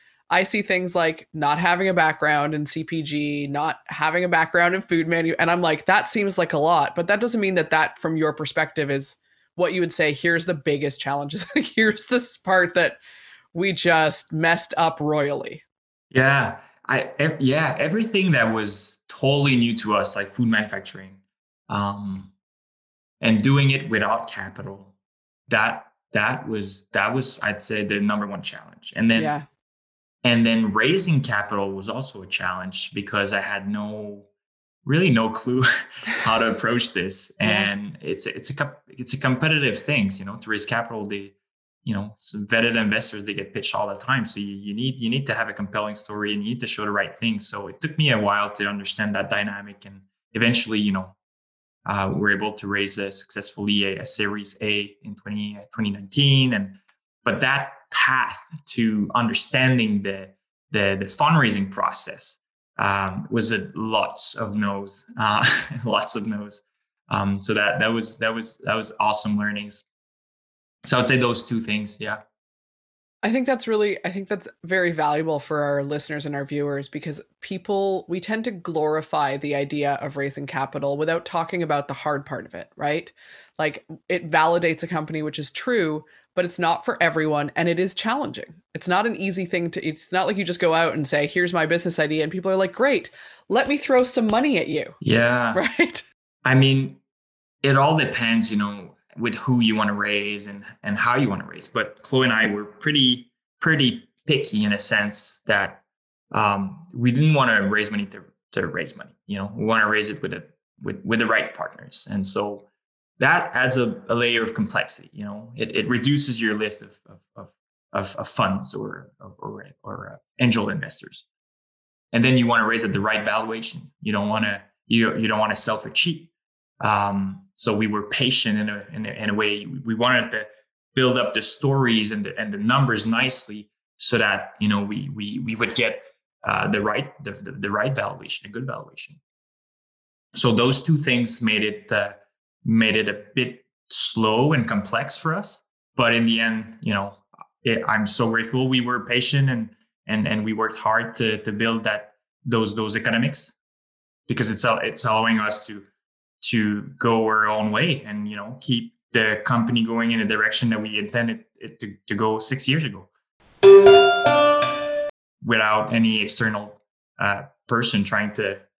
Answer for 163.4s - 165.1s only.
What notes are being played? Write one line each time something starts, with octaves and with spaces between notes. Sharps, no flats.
G3
F5
D4
D5